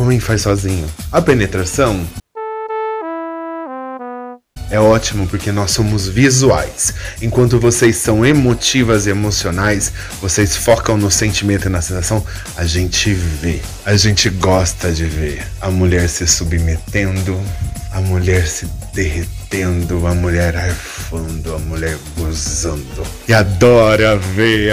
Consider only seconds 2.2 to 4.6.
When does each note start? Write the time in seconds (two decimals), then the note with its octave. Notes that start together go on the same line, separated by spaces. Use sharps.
2.36 A4
2.69 A4
3.02 E4
3.67 C4
3.99 B3